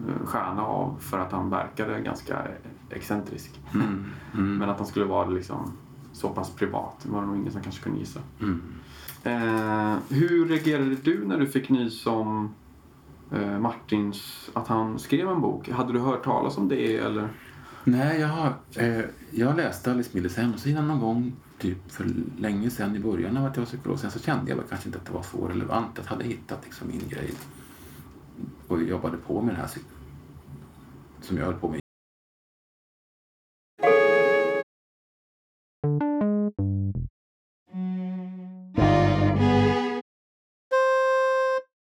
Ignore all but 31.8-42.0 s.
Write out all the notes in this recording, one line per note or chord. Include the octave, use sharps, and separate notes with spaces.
G#4 A4 C#5 F5
D3
D4
G#3
G2
E1
F#3
G1 G#2 D#4 F4 D5
B3 G#4
C5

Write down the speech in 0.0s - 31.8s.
stjärna av för att han verkade ganska excentrisk. Mm. Mm. Men att han skulle vara liksom så pass privat var det nog ingen som kanske kunde gissa. Mm. Eh, hur reagerade du när du fick nys om eh, Eh, Martins, att han skrev en bok? Hade du hört talas om det eller? Nej, jag, har, eh, jag läste Alice Millers hemsida någon gång typ för länge sedan i början av att jag var psykolog. Sen så kände jag väl kanske inte att det var så relevant. Jag hade hittat liksom min grej och jobbade på med det här som jag höll på med.